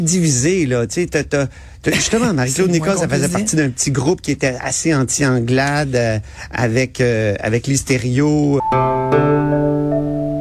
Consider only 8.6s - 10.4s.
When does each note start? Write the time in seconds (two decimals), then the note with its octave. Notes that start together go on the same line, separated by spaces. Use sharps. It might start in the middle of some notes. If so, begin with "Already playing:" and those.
Already playing: A5
8.72 C3 G4
9.12 D3 G4
9.52 D5
9.92 E5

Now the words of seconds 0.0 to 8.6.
divisé là. Tu sais, t'as- t'as- t'as- justement, Marie-Claude Nicolas, ça faisait partie d'un petit groupe qui était assez anti-anglade euh, avec euh, avec Listerio,